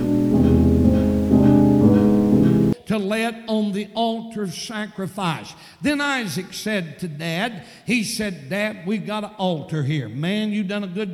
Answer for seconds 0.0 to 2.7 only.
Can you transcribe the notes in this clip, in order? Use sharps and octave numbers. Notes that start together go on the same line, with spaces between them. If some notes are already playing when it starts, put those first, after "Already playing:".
Already playing: B2 G#3 D4
E2 C3 G#3
G#2 G#3 C4
C3 G#3 D4
G#2 G#3 B3
C3 E3 G#3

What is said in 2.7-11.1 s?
to lay it on the altar sacrifice. Then Isaac said to Dad, he said, Dad, we got an altar here. Man, you done a good